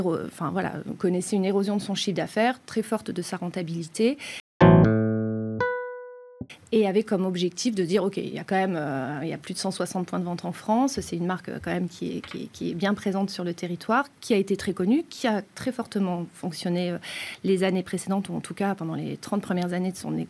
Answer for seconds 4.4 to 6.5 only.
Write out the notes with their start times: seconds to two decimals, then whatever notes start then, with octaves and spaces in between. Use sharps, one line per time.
4.61 A1 B2 E3 F#3 C5 A5
4.84 A2
5.60 B4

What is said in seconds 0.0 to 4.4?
enfin voilà, connaissait une érosion de son chiffre d'affaires très forte de sa rentabilité